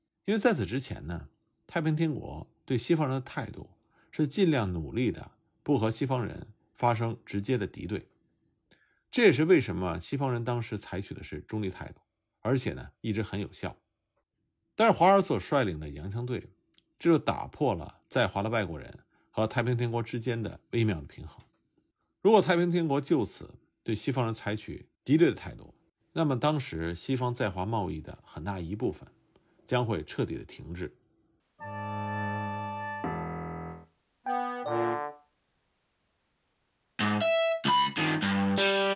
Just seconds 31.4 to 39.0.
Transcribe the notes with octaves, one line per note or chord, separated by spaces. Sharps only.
G#2 D5 A5
E1
B3 G5
A#2 D3 D5
G#2
E5
C#2 B5
G2 D#3
G2
G3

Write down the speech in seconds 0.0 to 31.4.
因为在此之前呢，太平天国对西方人的态度是尽量努力的不和西方人发生直接的敌对。这也是为什么西方人当时采取的是中立态度，而且呢一直很有效。但是华尔所率领的洋枪队，这就打破了在华的外国人和太平天国之间的微妙的平衡。如果太平天国就此，对西方人采取敌对的态度，那么当时西方在华贸易的很大一部分将会彻底的停滞，